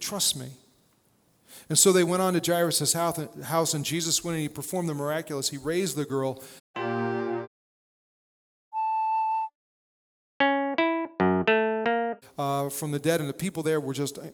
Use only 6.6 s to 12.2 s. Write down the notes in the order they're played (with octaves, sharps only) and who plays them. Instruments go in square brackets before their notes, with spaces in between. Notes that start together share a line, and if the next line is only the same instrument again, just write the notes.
[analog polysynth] A#2 [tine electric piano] F4 [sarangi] G4
[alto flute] A5
[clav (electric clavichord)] C#4
E4
F#2
A3
A#3